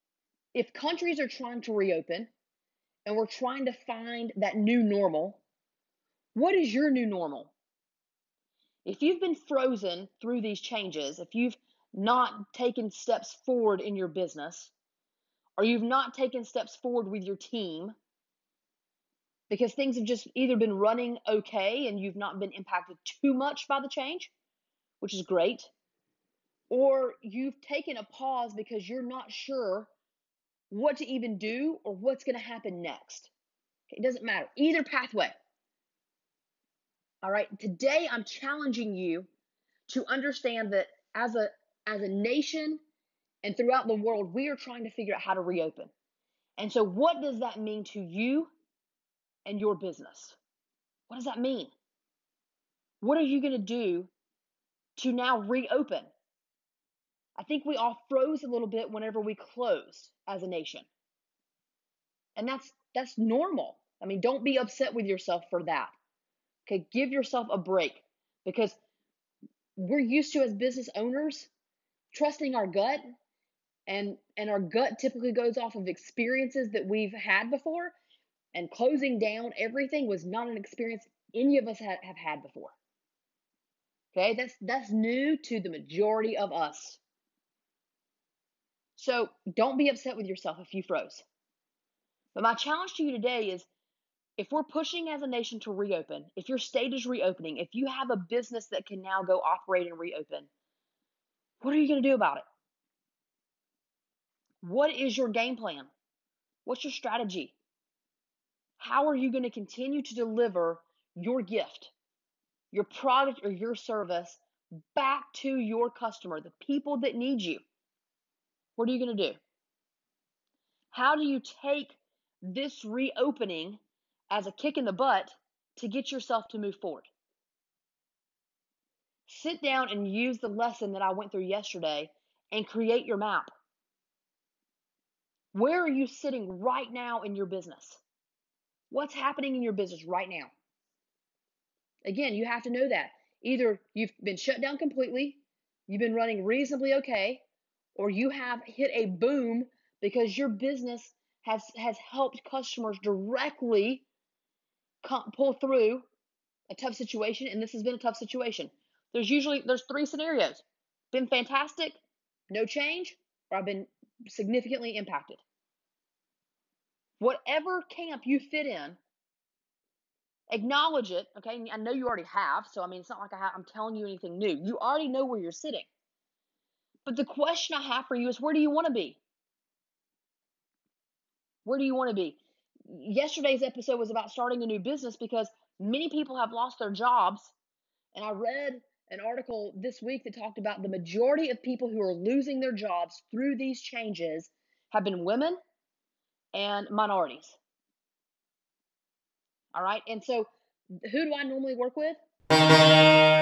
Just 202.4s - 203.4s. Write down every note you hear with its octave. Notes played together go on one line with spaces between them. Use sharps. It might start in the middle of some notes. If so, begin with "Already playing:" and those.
D#3
D#3